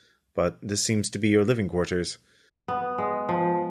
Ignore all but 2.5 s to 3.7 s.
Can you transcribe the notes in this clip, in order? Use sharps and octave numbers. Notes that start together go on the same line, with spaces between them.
B3
G#3
F3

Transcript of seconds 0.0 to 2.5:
but this seems to be your living quarters.